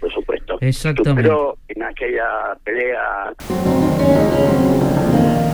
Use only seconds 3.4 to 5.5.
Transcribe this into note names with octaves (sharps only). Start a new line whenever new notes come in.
F#3 C4
F1 C4
D#3 C4
D#2 C#4
C#2 D#4
C#2 C#4
F#3 C4
C#3
A#1
A#1
C4
D#3 A#3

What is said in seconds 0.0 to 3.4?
por supuesto. Exactamente. Superó en aquella pelea